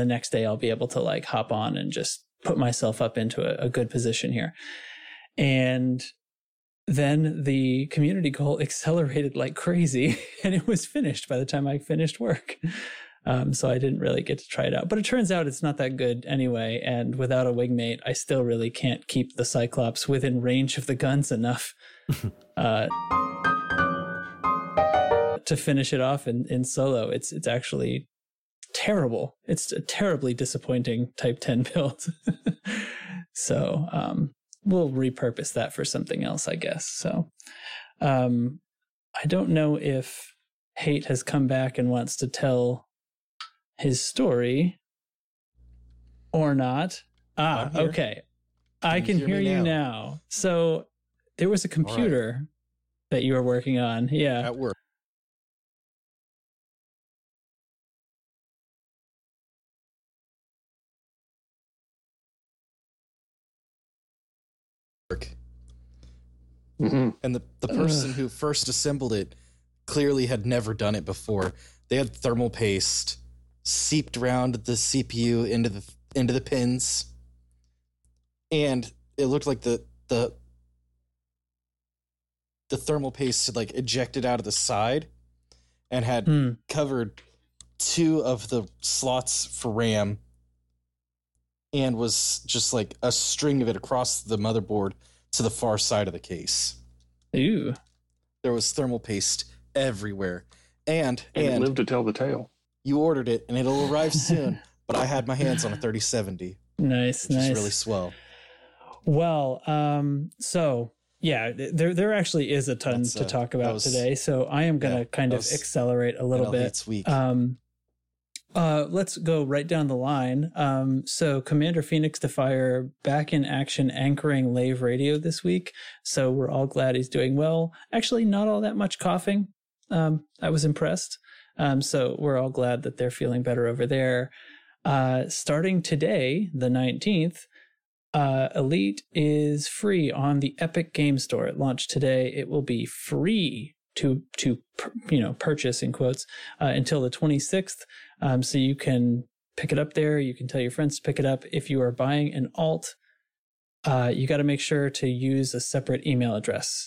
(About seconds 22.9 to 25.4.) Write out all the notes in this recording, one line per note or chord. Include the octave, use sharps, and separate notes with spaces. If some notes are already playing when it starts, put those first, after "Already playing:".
Already playing: A#5 D6
C6 D#6
D#6 G6
G6
D6 F#6
C6 D#6
D#5 G5
D5 F#5
A#4 D5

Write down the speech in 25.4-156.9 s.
to finish it off in, in solo. It's, it's actually terrible. It's a terribly disappointing type 10 build. so, um, we'll repurpose that for something else, I guess. So, um, I don't know if Hate has come back and wants to tell his story or not. Ah, I'm okay. I Can can hear, hear you now? now. So there was a computer that you were working on. Yeah. at work. Mhm. And the, the person who first assembled it clearly had never done it before. They had thermal paste seeped around the CPU into the into the pins. And it looked like the the the thermal paste had like ejected out of the side and had Hmm. covered two of the slots for RAM and was just like a string of it across the motherboard to the far side of the case. Ooh. There was thermal paste everywhere. And And, it and lived to tell the tale. you ordered it and it'll arrive soon, but I had my hands on a 3070, Nice, nice. really swell. Well, um, so yeah, there there actually is a ton That's, to uh, talk about was- today. So I am going to yeah, kind of was accelerate a little bit. Hates week. Um, uh, let's go right down the line. Um, so Commander Phoenix Defier back in action anchoring Lave Radio this week. So we're all glad he's doing well. Actually, not all that much coughing. Um, I was impressed. Um, so we're all glad that they're feeling better over there. Uh, starting today, the 19th, uh, Elite is free on the Epic Game Store. It launched today. It will be free to to you know purchase in quotes uh, until the 26th. Um, so you can pick it up there. You can tell your friends to pick it up. If you are buying an alt, uh, you got to make sure to use a separate email address,